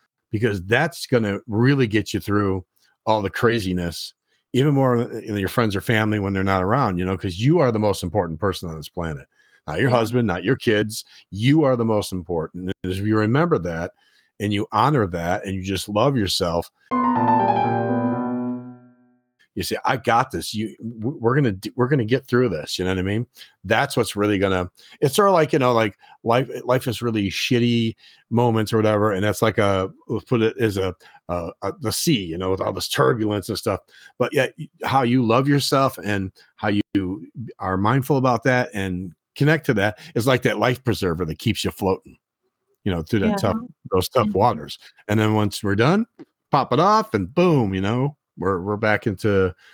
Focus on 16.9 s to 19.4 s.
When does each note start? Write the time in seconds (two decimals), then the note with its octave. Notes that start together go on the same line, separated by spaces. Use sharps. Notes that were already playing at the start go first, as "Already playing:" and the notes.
16.91 B3 C6
17.04 A#5
17.15 A#2 A5
17.28 A5
17.39 G3 G5
17.48 G#5
17.56 G5
17.64 A#2
17.88 B3
18.12 B2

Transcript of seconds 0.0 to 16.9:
Because that's going to really get you through all the craziness even more uh, than your friends or family when they're not around you know because you are the most important person on this planet. Not your husband not your kids. You are the most important. And if you remember that and you honor that and you just love yourself